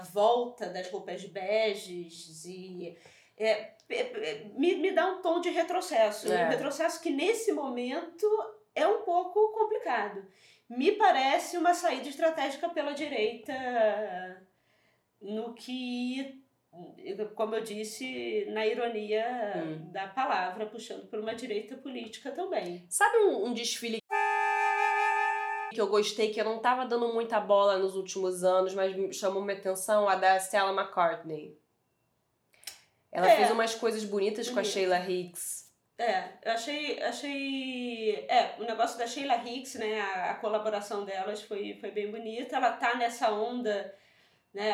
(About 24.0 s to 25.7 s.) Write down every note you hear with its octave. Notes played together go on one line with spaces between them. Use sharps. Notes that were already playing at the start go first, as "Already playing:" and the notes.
G#4 G5 A5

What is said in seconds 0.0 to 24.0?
volta das roupas beges e. É, é, é, me, me dá um tom de retrocesso. É. Um retrocesso que nesse momento é um pouco complicado. Me parece uma saída estratégica pela direita no que, como eu disse, na ironia Hum. da palavra, puxando por uma direita política também. Sabe um, um desfile